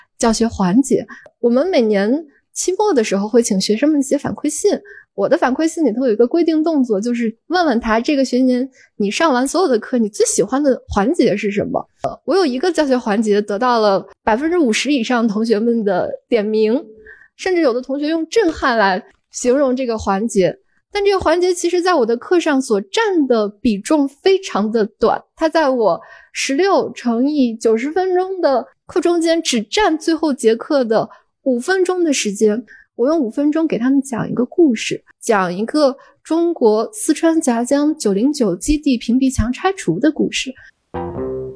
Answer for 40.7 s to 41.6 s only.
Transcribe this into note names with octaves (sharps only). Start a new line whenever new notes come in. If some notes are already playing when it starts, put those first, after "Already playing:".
F2 B4 G5 G#5 A#5
C2 C3